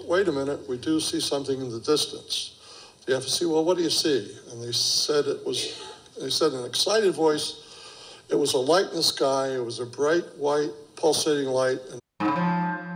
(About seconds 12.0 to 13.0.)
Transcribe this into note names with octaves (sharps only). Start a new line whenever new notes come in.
G#2
C#3
F3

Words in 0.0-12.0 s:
wait a minute, we do see something in the distance. The FSC, well, what do you see? And they said it was, they said in an excited voice, it was a light in the sky, it was a bright white pulsating light, and